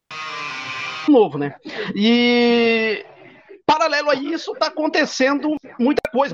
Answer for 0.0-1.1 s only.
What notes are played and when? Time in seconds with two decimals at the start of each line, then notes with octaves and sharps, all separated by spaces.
0.12 D#3
0.29 D3
0.48 C3
0.65 C3
0.79 D3
0.84 D#3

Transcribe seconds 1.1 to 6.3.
novo, né? E paralelo a isso, está acontecendo muita coisa.